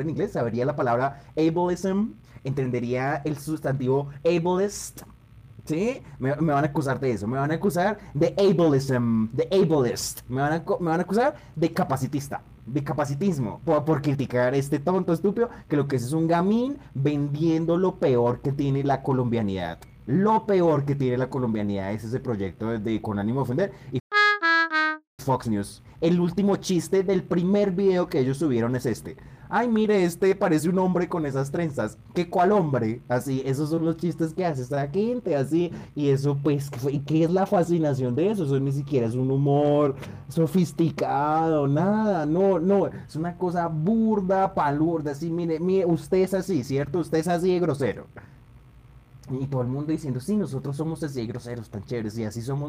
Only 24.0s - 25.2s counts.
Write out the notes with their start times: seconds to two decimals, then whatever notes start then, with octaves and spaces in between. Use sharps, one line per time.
24.13 G#4
24.42 E4
24.72 D#4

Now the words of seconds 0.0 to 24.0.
en inglés, sabría la palabra ableism, entendería el sustantivo ableist. ¿Sí? Me, van a acusar de eso, me van a acusar de ableism, de ableist, me van a, me van a acusar de capacitista, de capacitismo, por, por, criticar este tonto estúpido que lo que es es un gamín vendiendo lo peor que tiene la colombianidad. Lo peor que tiene la colombianidad es ese proyecto de, con ánimo de ofender y